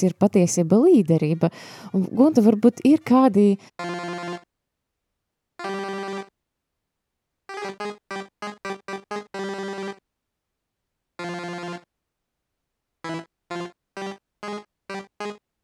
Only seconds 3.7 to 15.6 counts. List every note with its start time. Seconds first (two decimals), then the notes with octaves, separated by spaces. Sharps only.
3.79 F3 F4
5.59 F4
5.64 G3 G4
7.49 G4
7.57 G#4
7.64 G3 G4
7.80 G#3 G#4
8.11 G3 G4
8.42 G#3 G#4
8.65 G3 G4
8.88 G3 G4
9.11 G#3 G#4
9.34 G3 G4
11.19 F3 F4
13.04 E3 E4
13.50 F3 F4
13.97 G3 G4
14.43 G#3 G#4
14.89 G3 G4
15.20 G#3 G#4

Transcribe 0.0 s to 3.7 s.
ir patiesība līderība. Un, Gunta, varbūt ir kādi,